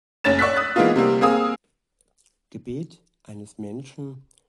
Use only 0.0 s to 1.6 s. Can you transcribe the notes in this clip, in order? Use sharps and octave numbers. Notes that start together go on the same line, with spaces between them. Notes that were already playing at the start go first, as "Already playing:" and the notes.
F#1 C#4 C#5 A6 E7
D5 C#6 E6 F#6 B6
D#6 F#6 A6
E3 G#3 A#3 B3 D#4 F4
C3 G3 A#3 C4
A#3 C4 G#4 F5 D#6 E6